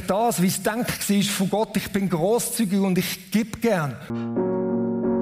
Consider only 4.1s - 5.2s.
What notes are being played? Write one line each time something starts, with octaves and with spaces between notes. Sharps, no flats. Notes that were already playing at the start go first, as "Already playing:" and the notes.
Already playing: A#2
F#3 A#3 C#4
A#2
F#3 A#3 C#4